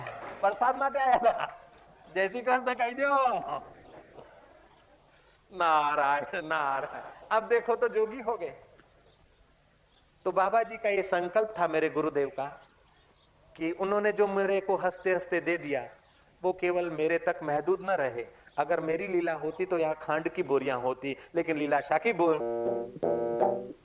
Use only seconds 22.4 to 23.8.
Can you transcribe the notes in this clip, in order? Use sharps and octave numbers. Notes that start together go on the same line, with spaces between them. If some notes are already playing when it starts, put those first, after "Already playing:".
Already playing: A#2
B2 G3
E2 A#2
B2 G3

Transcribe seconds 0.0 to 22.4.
प्रसाद आया था जय श्री कृष्ण कही दो नारायण नारायण। अब देखो तो जोगी हो गए। तो बाबा जी का ये संकल्प था मेरे गुरुदेव का। कि उन्होंने जो मेरे को हंसते हंसते दे दिया वो केवल मेरे तक महदूद न रहे अगर मेरी लीला होती तो यहाँ खांड की बोरियां होती लेकिन लीला शाह की